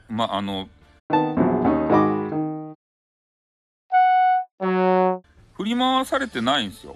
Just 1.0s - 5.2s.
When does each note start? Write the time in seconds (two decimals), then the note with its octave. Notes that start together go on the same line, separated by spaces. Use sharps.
1.10 D#3 B3 A5
1.37 A#1 E2 F3 F#3
1.64 D#2 C#4 D#4
1.90 G#2 D#3 F#4 D#5 B5 D6
2.32 D#3
3.91 F#5
4.61 F#3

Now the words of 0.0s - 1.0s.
ま、あの、